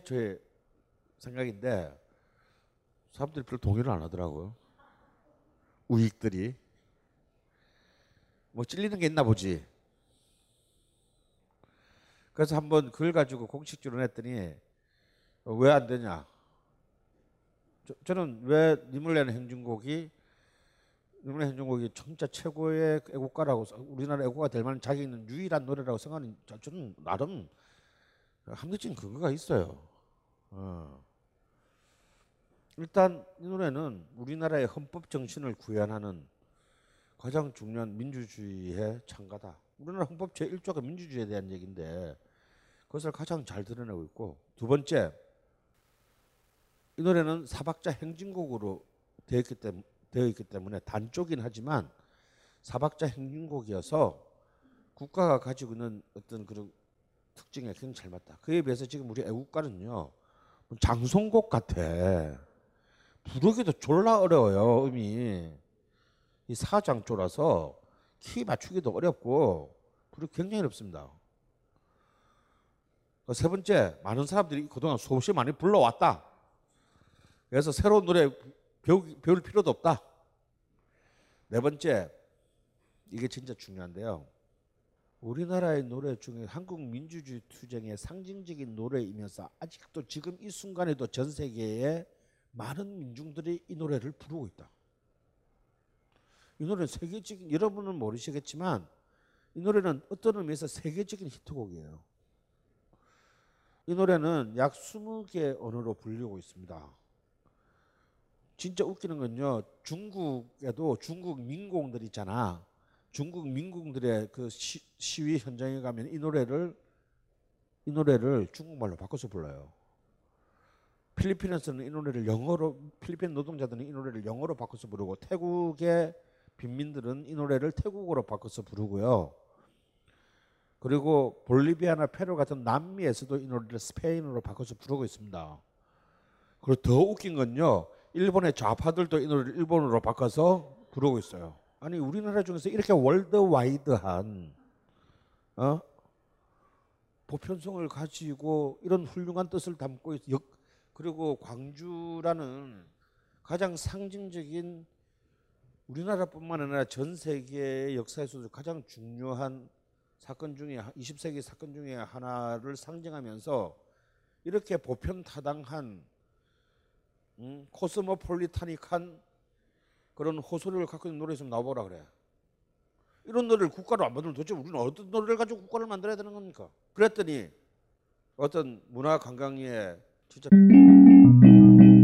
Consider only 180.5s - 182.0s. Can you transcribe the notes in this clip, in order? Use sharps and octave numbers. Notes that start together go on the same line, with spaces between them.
G3
A#3 C#4
G3
A#3 C#4
B2
G3 C4 D#4
B2
G3 C4 D#4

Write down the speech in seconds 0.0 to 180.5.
저의 생각인데 사람들이 별로 동의를 안 하더라고요. 우익들이 뭐 찔리는 게 있나 보지. 그래서 한번 그걸 가지고 공식적으로 냈더니 왜안 되냐. 저, 는왜 님을 내는 행진곡이 내는 행진곡이 진짜 최고의 애국가라고 우리나라 애국가 될 만한 자기 있는 유일한 노래라고 생각하는 저는 나름 합리적인 근거가 있어요. 어. 일단 이 노래는 우리나라의 헌법 정신을 구현하는 가장 중요한 민주주의의 창가다. 우리나라 헌법 제1조가 민주주의에 대한 얘기인데 그것을 가장 잘 드러내고 있고 두 번째 이 노래는 사박자 행진곡으로 되어 있기, 때문에, 되어 있기 때문에 단쪽이긴 하지만 사박자 행진곡이어서 국가가 가지고 있는 어떤 그런 특징에 굉장히 잘 맞다. 그에 비해서 지금 우리 애국가는요 장송곡 같아. 부르기도 졸라 어려워요 음이 이 사장조라서 키 맞추기도 어렵고 부르기 굉장히 어렵습니다. 세 번째 많은 사람들이 그동안 수없이 많이 불러왔다. 그래서 새로운 노래 배우, 배울 필요도 없다. 네 번째 이게 진짜 중요한데요. 우리나라의 노래 중에 한국 민주주의 투쟁의 상징적인 노래이면서 아직도 지금 이 순간에도 전 세계에 많은 민중들이 이 노래를 부르고 있다. 이 노래는 세계적인 여러분은 모르시겠지만 이 노래는 어떤 의미에서 세계적인 히트곡이에요. 이 노래는 약 20개 언어로 불리고 있습니다. 진짜 웃기는 건요. 중국에도 중국 민공들 있잖아. 중국 민공들의 그 시, 시위 현장에 가면 이 노래를 이 노래를 중국말로 바꿔서 불러요. 필리핀에서는 이 노래를 영어로 필리핀 노동자들은 이 노래를 영어로 바꿔서 부르고 태국의 빈민들은 이 노래를 태국어로 바꿔서 부르고요. 그리고 볼리비아나 페루 같은 남미에서도 이 노래를 스페인어로 바꿔서 부르고 있습니다. 그리고 더 웃긴 건요. 일본의 좌파들도 이 노래를 일본어로 바꿔서 부르고 있어요. 아니 우리나라 중에서 이렇게 월드와이드한 어? 보편성을 가지고 이런 훌륭한 뜻을 담고 있, 역, 그리고 광주라는 가장 상징적인 우리나라뿐만 아니라 전 세계의 역사에서도 가장 중요한 사건 중에 20세기 사건 중에 하나를 상징하면서 이렇게 보편타당한 음, 코스모폴리타닉한 그런 호소를 갖고 있는 노래 좀 나와보라 그래. 이런 노래를 국가로 안 만들면 도대체 우리는 어떤 노래를 가지고 국가를 만들어야 되는 겁니까? 그랬더니 어떤 문화관광위에 진짜